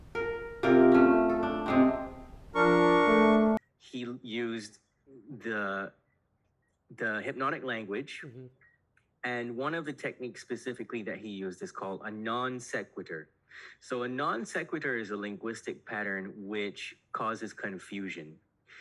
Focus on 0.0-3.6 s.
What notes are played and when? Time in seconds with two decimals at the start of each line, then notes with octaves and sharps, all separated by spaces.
0.15 A#4
0.63 C3 F4 A#4 D5
0.92 A3 C#4
1.29 A4
1.43 D4
1.66 C3 G#3 C4
2.55 F3 D4 A#4 C#6
3.07 A3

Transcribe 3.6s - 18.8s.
He used the the hypnotic language. Mm-hmm. And one of the techniques specifically that he used is called a non sequitur. So a non sequitur is a linguistic pattern which causes confusion.